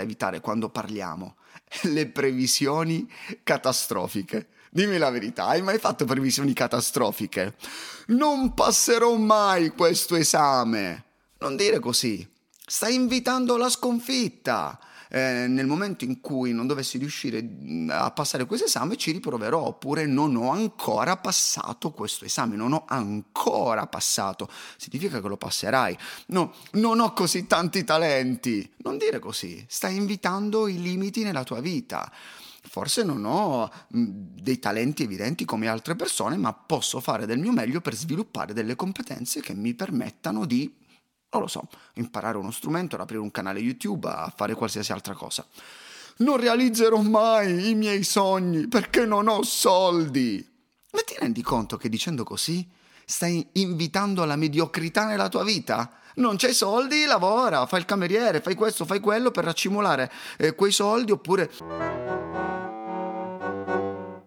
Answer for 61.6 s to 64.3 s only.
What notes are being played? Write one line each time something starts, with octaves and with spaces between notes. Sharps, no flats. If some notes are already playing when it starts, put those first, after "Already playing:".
Already playing: E2
D5
B2 E4 E5
E2 F#3 F#4
A2 F#3 F#4
A2
F#3
F#3
G2 F#3 F#4
G2 F#3 F#4
F#3